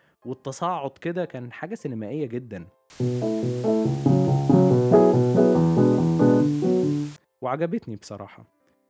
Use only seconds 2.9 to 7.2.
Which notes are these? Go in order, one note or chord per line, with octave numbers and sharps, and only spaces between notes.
B2
A3 E4
B2
A3 E4
C#2
C#3 F#3
C#2
C#3 F#3
B2
F#3 B3 E4 G#4
B2
F#3 B3 E4 G#4
E2
B2 G#3 B3 D4
E2
B2 G#3 B3 D4
D3
F#3 B3 F#4
D3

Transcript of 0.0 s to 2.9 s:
والتصاعد كده كان حاجة سينمائية جدا.